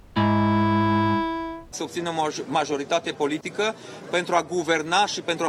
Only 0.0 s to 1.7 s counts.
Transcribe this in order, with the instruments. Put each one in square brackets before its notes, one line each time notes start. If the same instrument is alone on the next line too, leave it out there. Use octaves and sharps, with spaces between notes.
[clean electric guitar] G#2 [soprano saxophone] E4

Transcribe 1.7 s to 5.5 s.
să obținem o majoritate politică pentru a guverna și pentru a